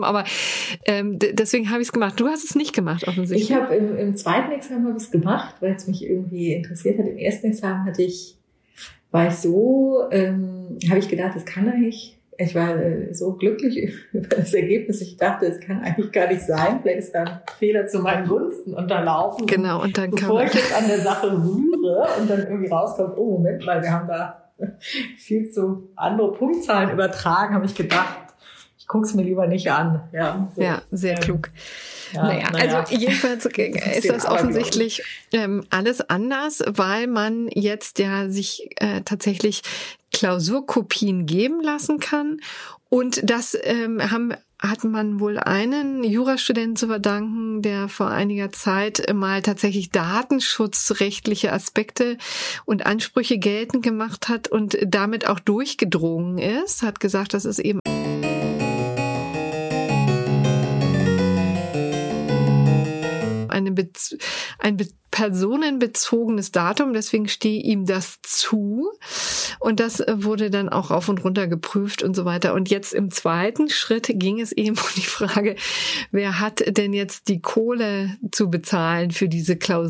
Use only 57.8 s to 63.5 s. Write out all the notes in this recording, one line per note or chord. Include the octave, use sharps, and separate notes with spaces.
D2 E4
D2
F3 D#4
D2
B2 C#4
B2
B2 C#4
E2
D#3
D#3
D#3 C4
C#2 C#4
B2 F#4
C#2
B2 C5
C#2
F#2 C#5
D5
F#2
A#4
F#2 B4
E3
F3
D3
F3 C5
D2
C#2 B4
C#2
D#3
D#3
E3 A#4
A2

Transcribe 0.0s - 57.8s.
Aber ähm, deswegen habe ich es gemacht. Du hast es nicht gemacht, offensichtlich. Ich habe im, im zweiten Examen habe ich es gemacht, weil es mich irgendwie interessiert hat. Im ersten Examen hatte ich, war ich so, ähm, habe ich gedacht, das kann eigentlich. Ich war äh, so glücklich über das Ergebnis. Ich dachte, es kann eigentlich gar nicht sein. Vielleicht ist da ein Fehler zu meinen Gunsten unterlaufen. genau, und dann Bevor ich jetzt an der Sache rühre und dann irgendwie rauskommt, oh Moment mal, wir haben da viel zu andere Punktzahlen übertragen, habe ich gedacht, ich guck's mir lieber nicht an. Ja, so. Ja, sehr Ähm, klug. Ja, naja, naja. also jedenfalls ist bisschen das offensichtlich ähm, alles anders, weil man jetzt ja sich äh, tatsächlich Klausurkopien geben lassen kann. Und das ähm, haben, hat man wohl einen Jurastudenten zu verdanken, der vor einiger Zeit mal tatsächlich datenschutzrechtliche Aspekte und Ansprüche geltend gemacht hat und damit auch durchgedrungen ist, hat gesagt, das ist eben